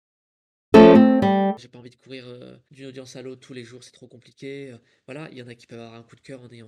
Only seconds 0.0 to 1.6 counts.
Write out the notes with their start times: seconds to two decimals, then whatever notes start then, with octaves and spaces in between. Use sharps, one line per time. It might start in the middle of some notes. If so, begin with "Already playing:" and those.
0.74 F3 A3 C#4 A4
0.95 C4
1.22 G3